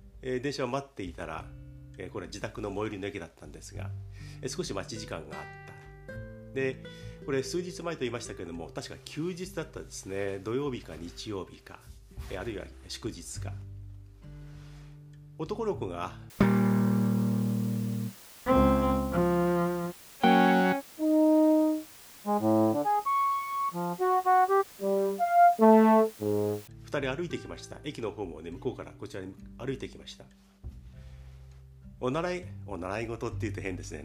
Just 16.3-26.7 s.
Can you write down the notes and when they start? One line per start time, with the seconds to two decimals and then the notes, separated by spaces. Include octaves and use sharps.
16.40 A#2 G3
18.46 C#2 C4
19.13 F3
20.23 F#3 A#3 C#4 G5
21.00 D#4
22.27 G#3
22.40 A2
22.72 D3
22.85 G#4
23.06 C#6
23.74 F3
24.00 F#4
24.26 F#4
24.49 G4
24.80 G3
25.20 F5
25.60 A3
26.21 G#2